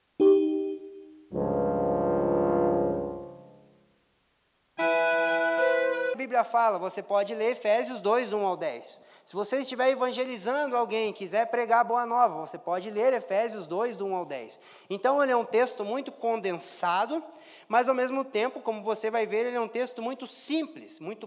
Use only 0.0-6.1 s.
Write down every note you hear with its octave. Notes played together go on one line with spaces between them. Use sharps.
D#4 G4
C#2 G2 F3
E4 B4 G#5 F#6
B4 C5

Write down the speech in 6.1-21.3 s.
Bíblia fala, você pode ler Efésios 2, 1 ao 10. Se você estiver evangelizando alguém, quiser pregar a boa nova, você pode ler Efésios 2, do 1 ao 10. Então, ele é um texto muito condensado, mas ao mesmo tempo, como você vai ver, ele é um texto muito simples, muito